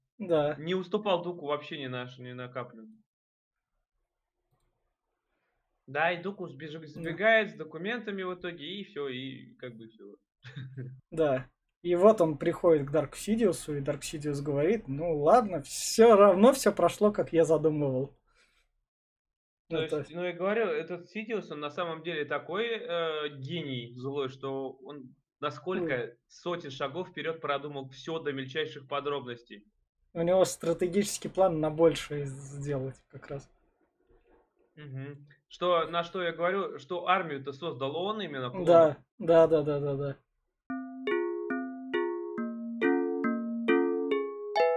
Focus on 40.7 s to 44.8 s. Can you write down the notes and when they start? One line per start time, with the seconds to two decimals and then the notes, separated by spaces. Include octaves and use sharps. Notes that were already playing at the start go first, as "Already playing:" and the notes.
Already playing: C4
41.07 F4 G#4
41.50 C4
41.94 F4 G#4
42.38 A#3
42.82 C#4 F4 A4
43.24 A#3
43.68 C#4 F4 A4
44.11 G#4
44.56 B4 E5 G#5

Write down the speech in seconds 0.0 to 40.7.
да. не уступал Дуку вообще ни на, ни на каплю. Да, и Дуку сбежит, сбегает с документами в итоге, и все, и как бы все. Да. И вот он приходит к Дарк Сидиусу, и Дарк Сидиус говорит, ну ладно, все равно все прошло, как я задумывал. То это... есть, ну я говорю, этот Сидиус, он на самом деле такой э, гений злой, что он насколько mm. сотен шагов вперед продумал все до мельчайших подробностей. У него стратегический план на большее сделать как раз. Угу. Что, на что я говорю, что армию-то создал он именно клонов. Да, да, да, да, да, да.